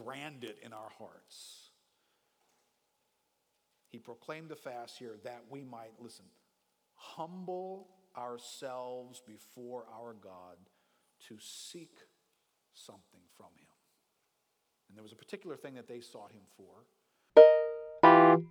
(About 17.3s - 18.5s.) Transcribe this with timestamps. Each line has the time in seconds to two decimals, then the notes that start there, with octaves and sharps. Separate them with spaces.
17.37 A#4 D#5
18.03 E3 F4 G4 B5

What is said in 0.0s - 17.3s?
brand it in our hearts. He proclaimed the fast here that we might, listen, humble ourselves before our God to seek something from Him. And there was a particular thing that they sought Him for,